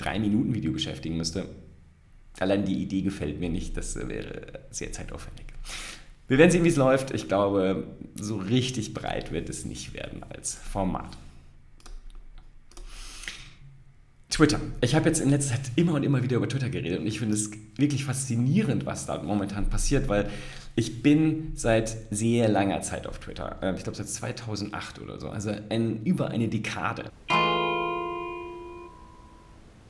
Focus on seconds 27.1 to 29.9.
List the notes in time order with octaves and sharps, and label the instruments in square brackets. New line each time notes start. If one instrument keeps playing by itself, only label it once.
[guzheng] E3 G#3 A3 [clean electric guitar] F4 [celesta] B5 C6 D#7